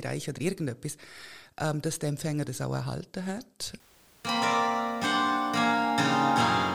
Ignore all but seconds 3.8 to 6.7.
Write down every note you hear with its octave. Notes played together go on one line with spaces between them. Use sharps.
A#3 C4 B5
A#4 D5 E5
G3 D4 C5 F#5
A#3 F5 G#5
C#3 G3 D#4 F4
F#2 B2 A3 E4 G#4 F5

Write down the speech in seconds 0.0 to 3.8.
reiche oder irgendetwas, ähm, dass der Empfänger das auch erhalten hat.